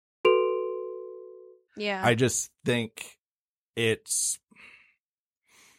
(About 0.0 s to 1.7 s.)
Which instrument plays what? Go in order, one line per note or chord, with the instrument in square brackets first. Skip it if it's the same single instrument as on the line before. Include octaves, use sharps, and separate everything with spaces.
[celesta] F#4 A4 B4 C6 D7 F7